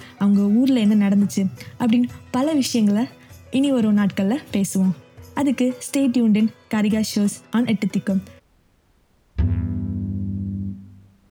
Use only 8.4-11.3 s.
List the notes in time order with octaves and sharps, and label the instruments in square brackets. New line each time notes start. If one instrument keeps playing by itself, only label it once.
[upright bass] E2 G2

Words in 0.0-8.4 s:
அவங்க ஊரில் என்ன நடந்துச்சு? அப்படின்னு பல விஷயங்களை இனி வரும் நாட்களில் பேசுவோம். அதுக்கு ஸ்டே டியூன்டின் கரிகா ஷோஸ் ஆன் எட்டு திக்கும்.